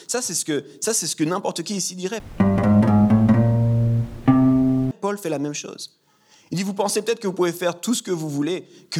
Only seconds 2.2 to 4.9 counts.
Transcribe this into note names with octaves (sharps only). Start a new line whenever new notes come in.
G2
G2
G#2
A2
G#2
A2
A2
A#2
C3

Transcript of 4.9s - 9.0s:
Paul fait la même chose. Il dit, vous pensez peut-être que vous pouvez faire tout ce que vous voulez, que